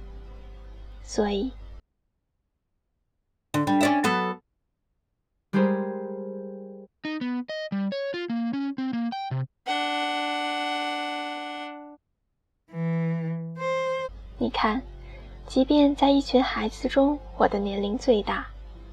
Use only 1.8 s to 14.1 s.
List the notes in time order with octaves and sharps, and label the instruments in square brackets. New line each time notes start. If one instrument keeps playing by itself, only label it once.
[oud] D3
G3
C#4 D5 E5
F#3 B3 A4
[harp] G3 G#3 G4 G#4 A#4 C5
[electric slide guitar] D#4
B3
D#5
G3
C#5
F4
A#3
C#4
C4
A#3
G5
C3
[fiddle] D4 F#5
[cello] E3
C5